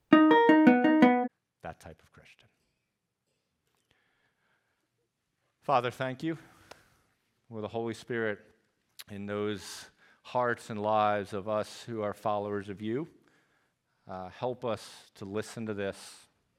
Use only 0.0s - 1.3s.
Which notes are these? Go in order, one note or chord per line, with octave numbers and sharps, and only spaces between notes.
D#4
A#4
D#4
B3
D#4
B3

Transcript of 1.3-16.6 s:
that type of Christian? Father, thank you with the Holy Spirit in those hearts and lives of us who are followers of you. Uh, help us to listen to this